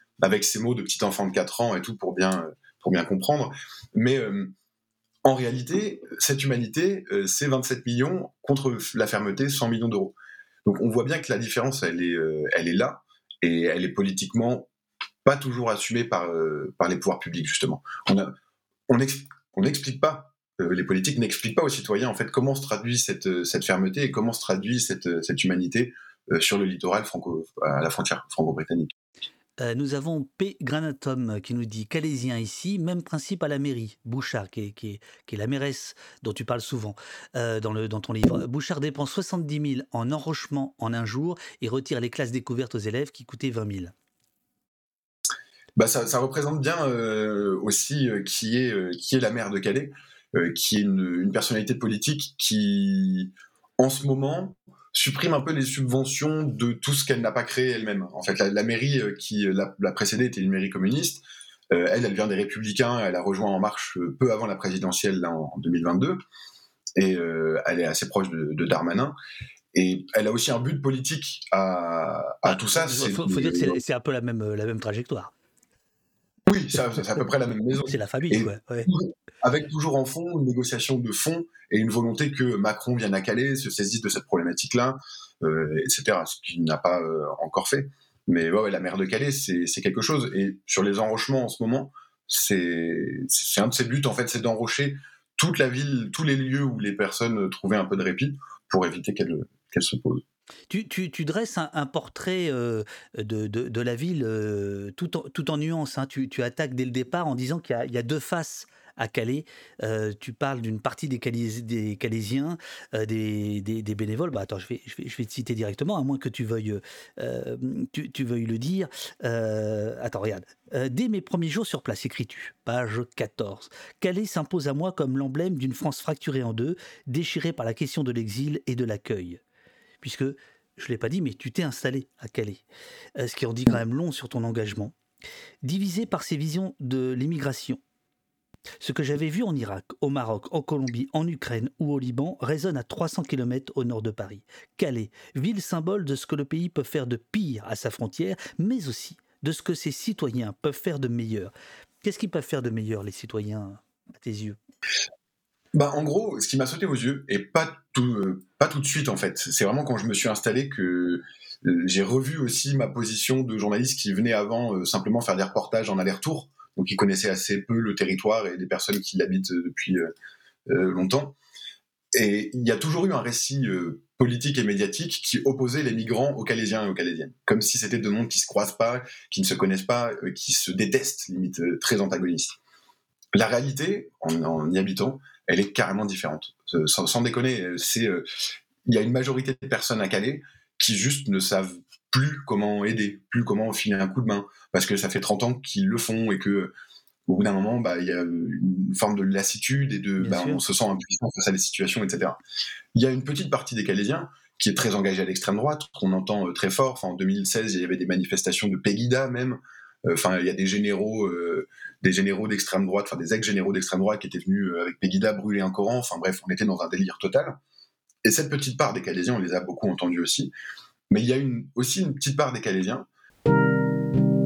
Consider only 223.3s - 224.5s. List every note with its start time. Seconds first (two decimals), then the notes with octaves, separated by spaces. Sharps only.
223.46 C3 D#3 G3 A#4
224.14 C3 D#3 G3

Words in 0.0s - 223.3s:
avec ces mots de petit enfant de 4 ans et tout pour bien, pour bien comprendre. Mais euh, en réalité, cette humanité, euh, c'est 27 millions contre la fermeté, 100 millions d'euros. Donc on voit bien que la différence, elle est là et elle est politiquement pas toujours assumée par, par les pouvoirs publics, justement. On n'explique on pas euh, les politiques n'expliquent pas aux citoyens en fait comment se traduit cette, euh, cette fermeté et comment se traduit cette, euh, cette humanité sur le littoral franco, à la frontière franco-britannique. Nous avons P. Granatom qui nous dit Calaisien ici, même principe à la mairie. Bouchard, qui est, la mairesse dont tu parles souvent dans, le, dans ton livre. Bouchard dépense 70 000 en enrochement en un jour et retire les classes découvertes aux élèves qui coûtaient 20 000. Bah ça, représente bien aussi qui, est, la maire de Calais. Euh, qui est une, personnalité politique qui, en ce moment, supprime un peu les subventions de tout ce qu'elle n'a pas créé elle-même. En fait, la, mairie euh, qui l'a précédée était une mairie communiste. Euh, elle, elle vient des Républicains. Elle a rejoint En Marche peu avant la présidentielle en, 2022. Et elle est assez proche de, Darmanin. Et elle a aussi un but politique à, à tout ça. Il faut, dire que c'est un peu la même, la même trajectoire. Oui, c'est à peu près la même maison. C'est la famille, quoi. Avec toujours en fond une négociation de fond et une volonté que Macron vienne à Calais, se saisisse de cette problématique-là, euh, etc. Ce qu'il n'a pas euh, encore fait. Mais ouais, la mer de Calais, c'est quelque chose. Et sur les enrochements en ce moment, c'est un de ses buts, en fait, c'est d'enrocher toute la ville, tous les lieux où les personnes trouvaient un peu de répit pour éviter qu'elles se posent. Tu, tu, dresses un, portrait euh, de, de, la ville euh, tout, en, tout en nuances. Hein. Tu, tu, attaques dès le départ en disant qu'il y, a deux faces à Calais. Euh, tu parles d'une partie des, des Calaisiens, des, des, bénévoles. Bah, attends, je vais, je, vais, je vais te citer directement, à moins que tu veuilles, tu, tu, veuilles le dire. attends, regarde. dès mes premiers jours sur place, écris-tu, page 14. Calais s'impose à moi comme l'emblème d'une France fracturée en deux, déchirée par la question de l'exil et de l'accueil puisque, je ne l'ai pas dit, mais tu t'es installé à Calais, euh, ce qui en dit quand même long sur ton engagement, divisé par ces visions de l'immigration. Ce que j'avais vu en Irak, au Maroc, en Colombie, en Ukraine ou au Liban résonne à 300 km au nord de Paris. Calais, ville symbole de ce que le pays peut faire de pire à sa frontière, mais aussi de ce que ses citoyens peuvent faire de meilleur. Qu'est-ce qu'ils peuvent faire de meilleur, les citoyens, à tes yeux? Bah, en gros, ce qui m'a sauté aux yeux, et pas tout, euh, pas tout de suite en fait, c'est vraiment quand je me suis installé que euh, j'ai revu aussi ma position de journaliste qui venait avant euh, simplement faire des reportages en aller-retour, donc qui connaissait assez peu le territoire et les personnes qui l'habitent depuis longtemps. Et il y a toujours eu un récit politique et médiatique qui opposait les migrants aux Calaisiens et aux Calaisiennes, comme si c'était deux mondes qui se croisent pas, qui ne se connaissent pas, qui se détestent, limite très antagonistes. La réalité, en y habitant, elle est carrément différente. Euh, sans, déconner, euh, c'est euh, il y a une majorité de personnes à Calais qui juste ne savent plus comment aider, plus comment filer un coup de main, parce que ça fait 30 ans qu'ils le font et que au bout d'un moment, bah, il y a une forme de lassitude et de, bah, on se sent impuissant face à des situations, etc. Il y a une petite partie des Calaisiens qui est très engagée à l'extrême droite, qu'on entend très fort. en 2016, il y avait des manifestations de Pegida même. Enfin, il y a des généraux des généraux d'extrême droite, enfin des ex-généraux d'extrême droite qui étaient venus avec Pegida brûler un Coran. Enfin bref, on était dans un délire total. Et cette petite part des Calaisiens, on les a beaucoup entendus aussi. Mais il y a aussi une petite part des Calaisiens